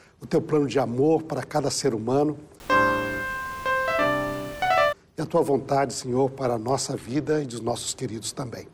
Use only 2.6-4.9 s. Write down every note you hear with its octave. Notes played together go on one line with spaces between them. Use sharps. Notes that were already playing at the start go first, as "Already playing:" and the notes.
A2 G3 D4 C5
C5
E5
C3 G3 D4 D5
F#5
E5
D5